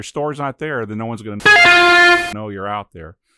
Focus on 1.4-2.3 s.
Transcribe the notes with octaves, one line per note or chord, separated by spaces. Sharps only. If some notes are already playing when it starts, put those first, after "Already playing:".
G#4
F5
F4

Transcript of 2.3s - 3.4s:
know you're out there.